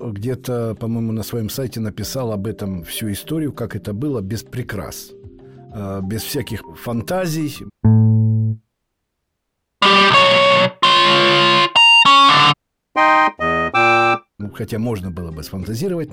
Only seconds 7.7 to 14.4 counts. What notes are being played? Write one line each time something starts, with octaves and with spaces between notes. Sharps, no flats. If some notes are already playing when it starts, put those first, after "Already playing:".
A2
G3 G4
B1 C#5
F4 C#5
A#5
C#4
C#2 D3
D#4 D#5 G5 C6
E2 D#5
A#2 G5 D6 E6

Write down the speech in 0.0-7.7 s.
где-то, по-моему, на своем сайте написал об этом всю историю, как это было, без прикрас без всяких фантазий,